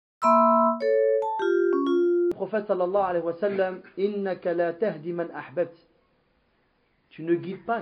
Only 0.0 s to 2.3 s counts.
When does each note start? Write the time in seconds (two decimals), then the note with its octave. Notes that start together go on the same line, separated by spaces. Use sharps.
0.22 A#3 E5 B5 C6 E6
0.81 A4 C#5
1.22 A5
1.39 F4 G4
1.73 C#4
1.86 F4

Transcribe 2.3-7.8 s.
prophète sallallahu alayhi wa sallam Innaka la tahdi man tu ne guides pas